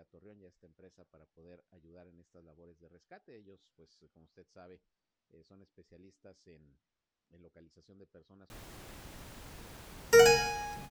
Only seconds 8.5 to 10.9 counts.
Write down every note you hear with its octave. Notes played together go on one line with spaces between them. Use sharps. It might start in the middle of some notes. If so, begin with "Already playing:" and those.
A#4
F#5
G#5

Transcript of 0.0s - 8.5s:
Torreón y a esta empresa para poder ayudar en estas labores de rescate. Ellos, pues como usted sabe, eh, son especialistas en, localización de personas